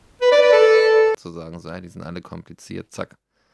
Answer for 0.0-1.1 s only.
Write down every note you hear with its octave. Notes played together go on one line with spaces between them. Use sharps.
B4
D5
B4
A4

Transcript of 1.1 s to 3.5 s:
zu sagen, so, ja, die sind alle kompliziert, zack,